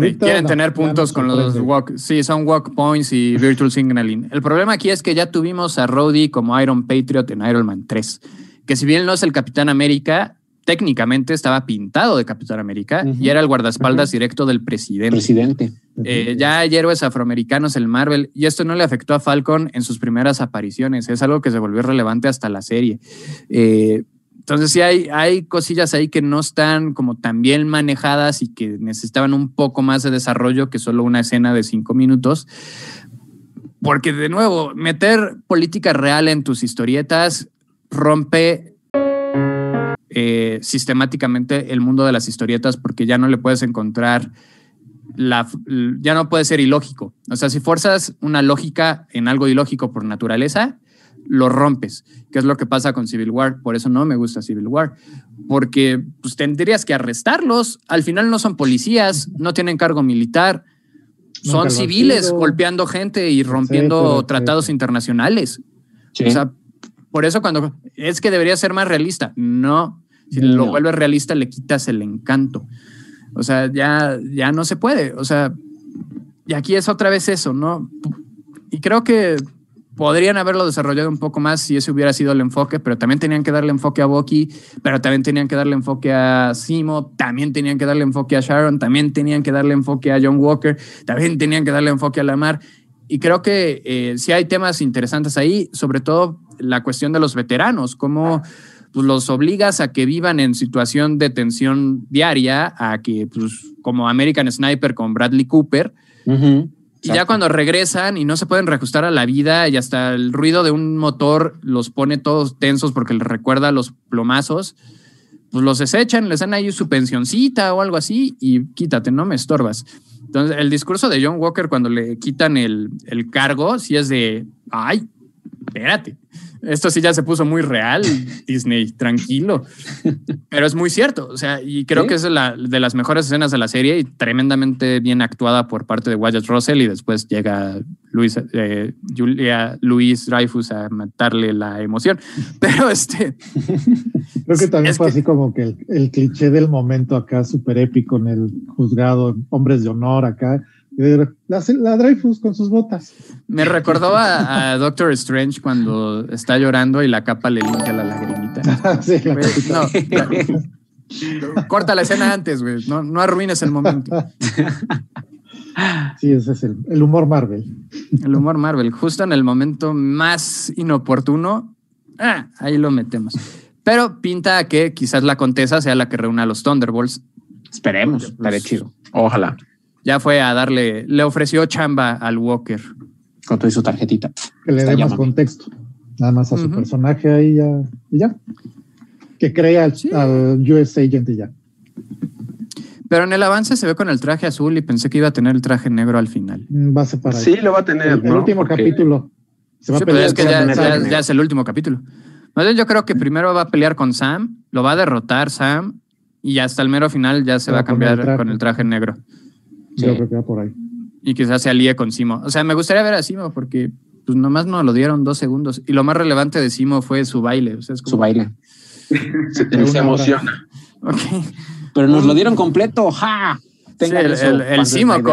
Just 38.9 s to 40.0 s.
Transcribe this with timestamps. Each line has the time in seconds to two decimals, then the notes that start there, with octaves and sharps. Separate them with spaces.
38.94 C#4
39.34 C#3
39.74 A#3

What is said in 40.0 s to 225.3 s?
eh, sistemáticamente el mundo de las historietas porque ya no le puedes encontrar la, ya no puede ser ilógico. O sea, si fuerzas una lógica en algo ilógico por naturaleza, lo rompes, que es lo que pasa con Civil War. Por eso no me gusta Civil War, porque pues, tendrías que arrestarlos. Al final no son policías, no tienen cargo militar, son civiles golpeando gente y rompiendo pero- tratados internacionales. Sí. O sea, por eso cuando es que debería ser más realista, no. Si No. lo vuelves realista, le quitas el encanto. O sea, ya, ya no se puede. O sea, y aquí es otra vez eso, ¿no? Y creo que podrían haberlo desarrollado un poco más si ese hubiera sido el enfoque, pero también tenían que darle enfoque a Bucky, pero también tenían que darle enfoque a Simo, también tenían que darle enfoque a Sharon, también tenían que darle enfoque a John Walker, también tenían que darle enfoque a Lamar. Y creo que eh, sí hay temas interesantes ahí, sobre todo la cuestión de los veteranos, cómo pues, los obligas a que vivan en situación de tensión diaria, a que, pues, como American Sniper con Bradley Cooper, Ujú. y ya cuando regresan y no se pueden reajustar a la vida y hasta el ruido de un motor los pone todos tensos porque les recuerda los plomazos, pues los desechan, les dan ahí su pensioncita o algo así y quítate, no me estorbas. Entonces, el discurso de John Walker cuando le quitan el, el cargo, sí es de, ay, espérate, esto sí ya se puso muy real, Disney, tranquilo. Pero es muy cierto, o sea, y creo Sí. que es la- de las mejores escenas de la serie y tremendamente bien actuada por parte de Wyatt Russell y después llega Luis, eh, Julia Luis Dreyfus a matarle la emoción. Pero este, Creo que también fue que- así como que el, el cliché del momento acá, súper épico en el juzgado, hombres de honor acá. La, la Dreyfus con sus botas. me recordó a, a Doctor Strange cuando está llorando y la capa le limpia la lagrimita. Sí, la Güey, capita. no, la- corta la escena antes, güey. No, no arruines el momento. Sí, ese es el, el humor Marvel. El humor Marvel, justo en el momento más inoportuno, ah, ahí lo metemos. Pero pinta a que quizás la Contesa sea la que reúna a los Thunderbolts. Esperemos, estaré pues, chido. Ojalá. Ya fue a darle, le ofreció chamba al Walker. Con toda su tarjetita. Que le dé más contexto. Nada más a su personaje ahí ya. Y ya. Que crea al, Sí. al US Agent y ya. Pero en el avance se ve con el traje azul y pensé que iba a tener el traje negro al final. Mm, Va a separar. Sí, lo va a tener. el, último Porque- capítulo. Se va Sí, a pero pelear es que con ya, ya- ya es el último capítulo. Más bien, yo creo que primero va a pelear con Sam, lo va a derrotar Sam y hasta el mero final ya se va va a cambiar el con el traje negro. Yo Sí. creo que va por ahí. y quizás se alíe con Simo. O sea, me gustaría ver a Simo porque pues nomás nos lo dieron dos segundos. Y lo más relevante de Simo fue su baile. O sea, es como, Su baile. Se, emociona. Ok. Pero nos lo dieron completo. ¡Ja! tengan el, el, el fans de Simo Snyder.